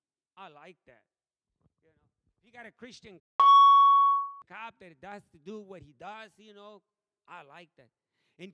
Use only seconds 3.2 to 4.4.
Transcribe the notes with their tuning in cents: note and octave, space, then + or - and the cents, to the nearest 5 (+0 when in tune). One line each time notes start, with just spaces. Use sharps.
C#6 +10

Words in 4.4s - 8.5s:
cop that does to do what he does, you know, I like that. And